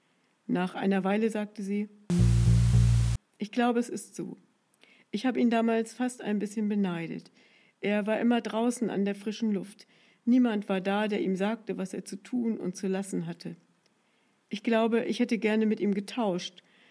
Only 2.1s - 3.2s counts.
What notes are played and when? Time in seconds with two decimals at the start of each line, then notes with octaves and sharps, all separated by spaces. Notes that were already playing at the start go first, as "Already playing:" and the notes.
Already playing: F3
2.19 A#1
2.46 A#1
2.73 A#1